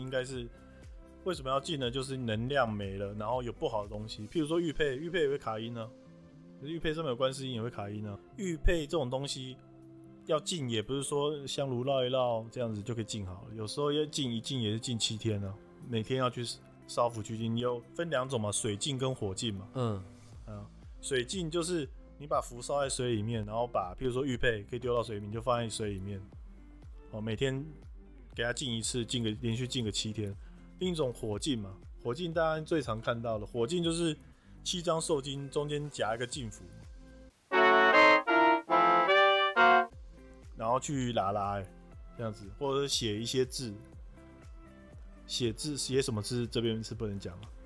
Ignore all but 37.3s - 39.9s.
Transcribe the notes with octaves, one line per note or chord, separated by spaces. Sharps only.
F#3 A3 C#4 E4 F#4
C4 D#4 A4 C#5 D#5 C6
D4 E4 F4 A#4
E3 F3 A3 C4 E4
G4 D5
A#3 F#4 C5